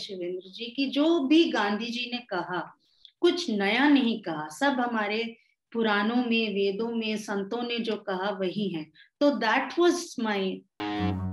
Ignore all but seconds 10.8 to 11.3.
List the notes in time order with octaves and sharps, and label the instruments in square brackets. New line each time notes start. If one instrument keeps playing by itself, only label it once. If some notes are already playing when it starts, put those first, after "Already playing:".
Already playing: [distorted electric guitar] G#2
[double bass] F#2